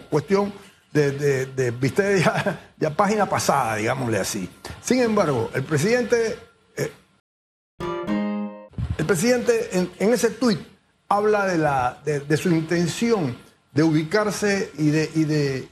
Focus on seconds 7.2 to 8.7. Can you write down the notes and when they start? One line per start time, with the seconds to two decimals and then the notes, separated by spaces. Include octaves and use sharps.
7.80 F3 G3 D5
8.07 G#3 D#4 C5